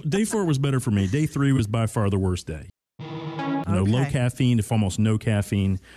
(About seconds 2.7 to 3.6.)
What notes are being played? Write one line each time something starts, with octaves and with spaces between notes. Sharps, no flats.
D#3 E3
C#4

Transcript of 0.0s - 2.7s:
day, day four was better for me. Day three was by far the worst day.